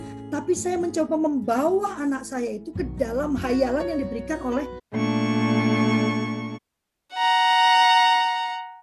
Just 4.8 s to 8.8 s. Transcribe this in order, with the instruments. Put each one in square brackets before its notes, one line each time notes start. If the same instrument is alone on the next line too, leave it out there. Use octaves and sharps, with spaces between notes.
[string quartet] A#2 A3 D4 C#6
[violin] F#5 A#5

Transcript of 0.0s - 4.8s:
Tapi saya mencoba membawa anak saya itu ke dalam hayalan yang diberikan oleh